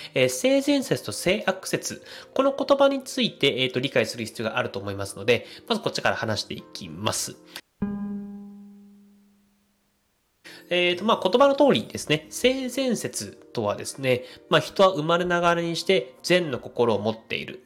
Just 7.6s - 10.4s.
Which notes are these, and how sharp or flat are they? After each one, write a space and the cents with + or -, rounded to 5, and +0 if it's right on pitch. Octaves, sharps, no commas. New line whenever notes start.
G#3 -45